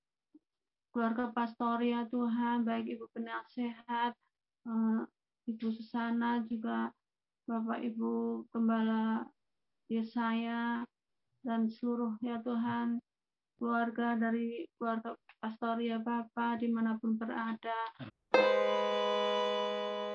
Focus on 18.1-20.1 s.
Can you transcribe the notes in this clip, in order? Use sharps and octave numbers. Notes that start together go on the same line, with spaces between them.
G#3 B4 C5